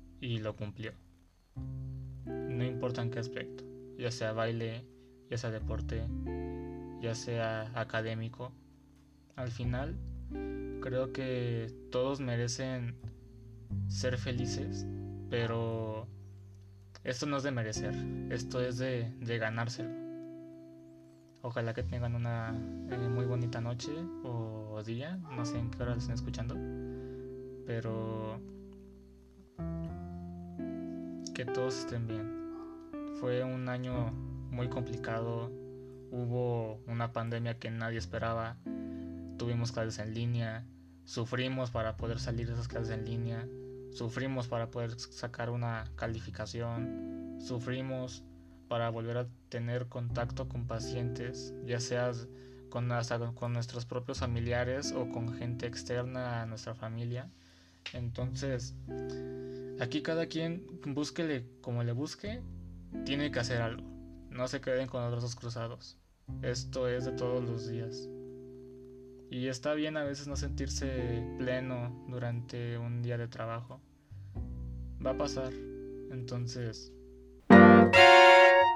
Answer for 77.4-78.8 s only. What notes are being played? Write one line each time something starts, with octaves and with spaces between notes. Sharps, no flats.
G2 F3 A#3 D4 A#6
F4 F#4 C#5 F5 A#5 E7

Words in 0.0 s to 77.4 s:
y lo cumplió. No importa en qué aspecto, ya sea baile, ya sea deporte, ya sea académico. Al final, creo que todos merecen ser felices, pero esto no es de merecer, esto es de, ganárselo. Ojalá que tengan una eh, muy bonita noche o día, no sé en qué hora estén escuchando, pero que todos estén bien. Fue un año muy complicado, hubo una pandemia que nadie esperaba, tuvimos clases en línea, sufrimos para poder salir de esas clases en línea, sufrimos para poder sacar una calificación, sufrimos para volver a tener contacto con pacientes, ya sea con, con nuestros propios familiares o con gente externa a nuestra familia. Entonces, aquí cada quien búsquele como le busque, tiene que hacer algo. No se queden con los brazos cruzados. Esto es de todos los días. Y está bien a veces no sentirse pleno durante un día de trabajo. Va a pasar. Entonces,